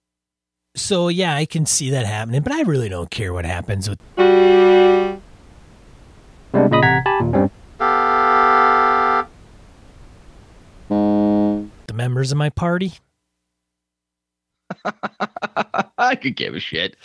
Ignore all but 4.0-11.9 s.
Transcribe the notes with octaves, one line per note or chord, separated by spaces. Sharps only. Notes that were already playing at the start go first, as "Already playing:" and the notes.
G3 F#4
C3 G3 G#3 B3 D4
A#2 C#3 D#5 B5 D#6
A1 C3 F#5 A#5 G#6 B6
G4 G#5 A5 B5
D#2 A#2
G2 G3 C4 C#4
B3 G4 A4 F5
G#2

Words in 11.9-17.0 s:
the members of my party. I could give a shit.